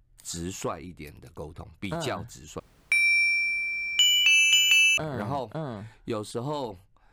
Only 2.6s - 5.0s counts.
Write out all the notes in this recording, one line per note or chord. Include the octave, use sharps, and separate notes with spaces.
D7
F#7
E7
F#7
E7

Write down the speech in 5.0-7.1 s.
然后，嗯，有时候